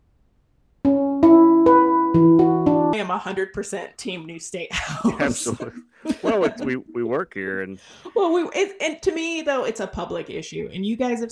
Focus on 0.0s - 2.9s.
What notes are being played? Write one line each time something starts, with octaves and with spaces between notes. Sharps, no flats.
C#4
E4
B4
E3
F#4
D4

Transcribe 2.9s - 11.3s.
am 100% team New State House. Absolutely. Well, we, we work here and Well, we it, and to me though it's a public issue and you guys have